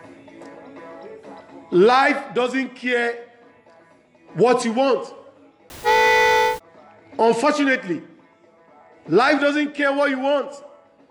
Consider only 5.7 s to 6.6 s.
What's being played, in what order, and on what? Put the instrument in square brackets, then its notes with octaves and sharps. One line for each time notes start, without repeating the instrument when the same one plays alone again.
[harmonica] A4 B4